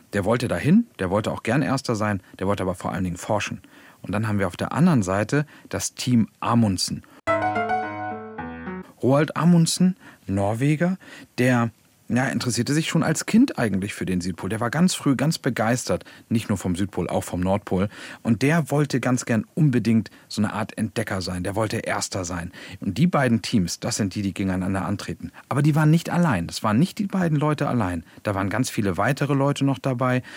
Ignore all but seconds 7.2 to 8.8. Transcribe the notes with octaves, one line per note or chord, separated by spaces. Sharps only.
G#2 E5
F#5
A3 F5
F#5
G#2
A3
E2
F#3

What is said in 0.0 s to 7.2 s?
Der wollte dahin, der wollte auch gern Erster sein, der wollte aber vor allen Dingen forschen. Und dann haben wir auf der anderen Seite das Team Amundsen.